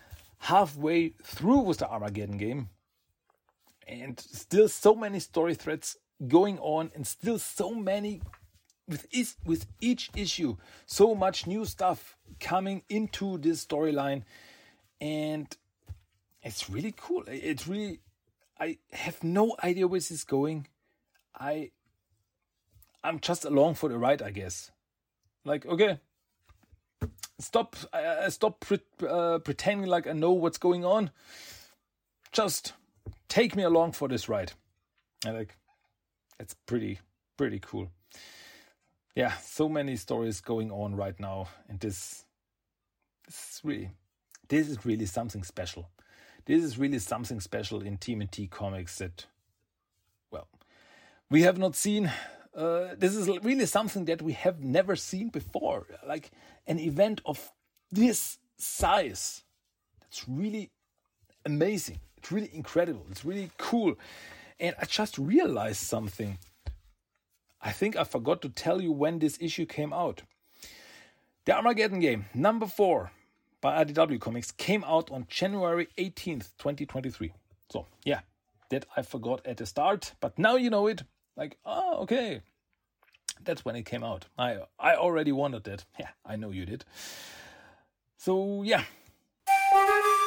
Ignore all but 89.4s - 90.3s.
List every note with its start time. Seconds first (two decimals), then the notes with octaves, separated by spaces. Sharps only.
89.48 G5
89.73 G4
89.86 G#4
90.02 D6